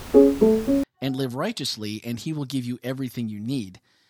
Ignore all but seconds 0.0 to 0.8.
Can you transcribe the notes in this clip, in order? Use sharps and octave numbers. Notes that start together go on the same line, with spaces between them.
C#4 G#4
A3
C#4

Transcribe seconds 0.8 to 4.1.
and live righteously, and he will give you everything you need.